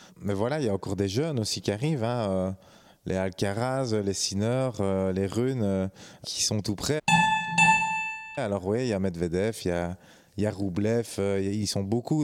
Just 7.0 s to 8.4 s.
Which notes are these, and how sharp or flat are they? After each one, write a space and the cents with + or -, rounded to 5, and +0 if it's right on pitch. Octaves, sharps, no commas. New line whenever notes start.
A5 -15
A5 +0